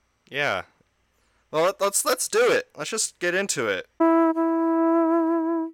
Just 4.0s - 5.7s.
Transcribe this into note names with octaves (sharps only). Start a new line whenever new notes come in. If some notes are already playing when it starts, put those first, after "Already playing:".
Already playing: E4
E4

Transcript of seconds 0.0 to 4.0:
Yeah. Well, let- let's let's do it. Let's just get into it.